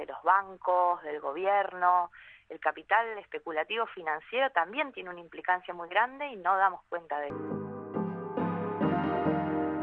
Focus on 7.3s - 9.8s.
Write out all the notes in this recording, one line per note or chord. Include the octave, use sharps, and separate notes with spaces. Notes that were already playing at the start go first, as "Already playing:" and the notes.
Already playing: G#2 D#3 B3 G4
G#2 D#3 B3 G4
G#2 F3 G#3 B3 G4
G#2 F3 G#3 B3
F2 D#3 G3 G4
F4
D#4
F4
F2 D#3 G3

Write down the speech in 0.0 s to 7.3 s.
los bancos, del gobierno, el capital especulativo financiero también tiene una implicancia muy grande y no damos cuenta de